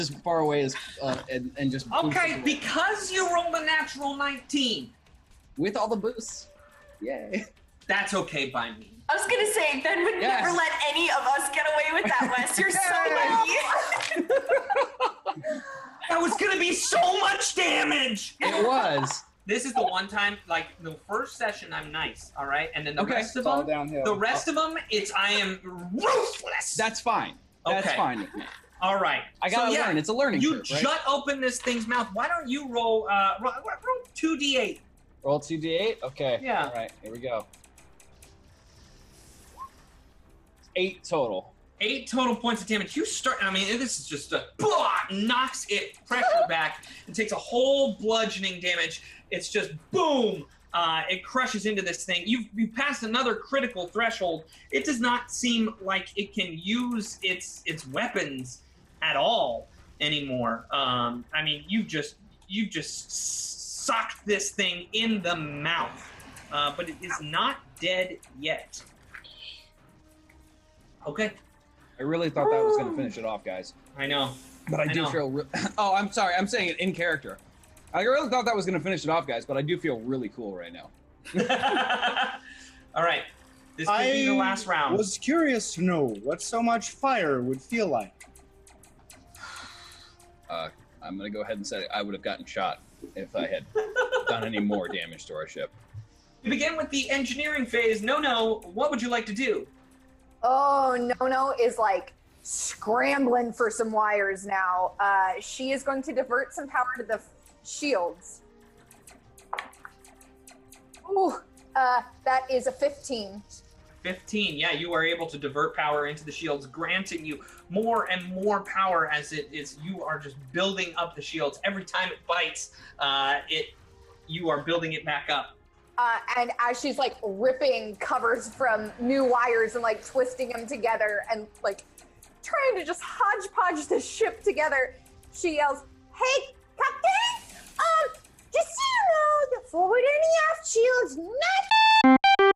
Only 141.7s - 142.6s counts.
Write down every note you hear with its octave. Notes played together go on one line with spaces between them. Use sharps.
A5
C4
G5
G4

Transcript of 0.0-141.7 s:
as far away as, uh, and, and just boost Okay, away. because you rolled a natural 19, with all the boosts. Yay! that's okay by me. I was gonna say Ben would Yes. never let any of us get away with that, Wes. You're so lucky. That was gonna be so much damage! It was. This is the one time, like the first session, I'm nice, all right, and then the Okay. rest of It's all them, downhill. the rest of them, it's I am ruthless. That's fine. That's Okay. fine with me. all right. I gotta So, yeah, learn. It's a learning You curve, right? jut open this thing's mouth. Why don't you roll? Uh, roll, roll two d8. Roll two d8. Okay. Yeah. All right. Here we go. Eight total. Eight total points of damage. You start. I mean, this is just a blah, knocks it pressure back and takes a whole bludgeoning damage. It's just boom. Uh, it crushes into this thing. You've you passed another critical threshold. It does not seem like it can use its its weapons at all anymore. Um, I mean, you just you just sucked this thing in the mouth, uh, but it is not dead yet. Okay, I really thought that was going to finish it off, guys. I know. But I, I do know. feel. Re- oh, I'm sorry. I'm saying it in character. I really thought that was going to finish it off, guys. But I do feel really cool right now. All right, this could be the last round. I was curious to know what so much fire would feel like. Uh, I'm going to go ahead and say I would have gotten shot if I had done any more damage to our ship. We begin with the engineering phase. No, no. What would you like to do? Oh, Nono is like scrambling for some wires now. Uh, she is going to divert some power to the f- shields. Ooh, uh, that is a 15. 15. Yeah, you are able to divert power into the shields, granting you more and more power as it is. You are just building up the shields every time it bites. Uh, it, you are building it back up. Uh, and as she's like ripping covers from new wires and like twisting them together and like trying to just hodgepodge the ship together, she yells, Hey, Captain! Um, just so you know, the forward and the aft shield's not